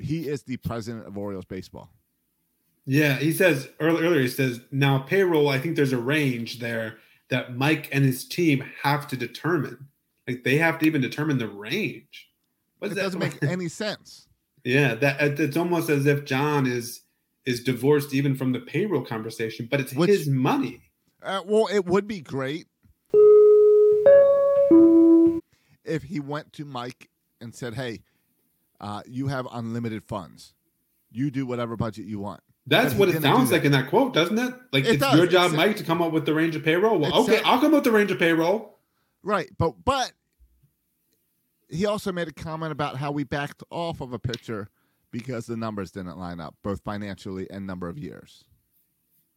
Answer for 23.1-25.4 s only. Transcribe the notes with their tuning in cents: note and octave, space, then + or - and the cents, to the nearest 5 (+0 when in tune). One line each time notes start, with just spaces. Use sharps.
G#4 +20
C#5 +15
E4 +5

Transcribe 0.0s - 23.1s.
He is the president of Orioles baseball. Yeah, he says earlier he says now payroll. I think there's a range there that Mike and his team have to determine. Like they have to even determine the range. What It does doesn't make any sense. yeah, that it's almost as if John is is divorced even from the payroll conversation, but it's Which- his money. Uh, well, it would be great